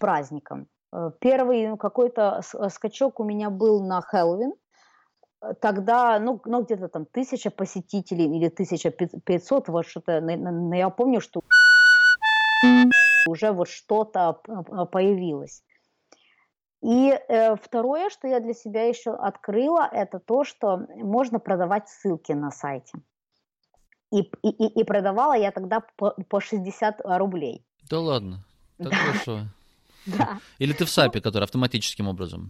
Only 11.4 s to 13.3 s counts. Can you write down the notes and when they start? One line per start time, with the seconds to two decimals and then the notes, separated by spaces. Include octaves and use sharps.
11.51 F#6
12.22 A5
12.63 B3
12.91 G#6 E7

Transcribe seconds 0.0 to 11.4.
праздникам. Э, первый ну, какой-то скачок у меня был на Хэллоуин, тогда, ну, ну где-то там тысяча посетителей или тысяча пятьсот, вот что-то, я помню, что